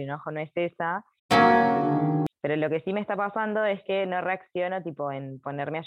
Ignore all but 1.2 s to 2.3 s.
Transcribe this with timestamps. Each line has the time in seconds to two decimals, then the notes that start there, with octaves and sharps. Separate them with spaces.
1.30 C3 F#3 A#3 C#4
1.61 C#3
1.77 D3
1.91 D#3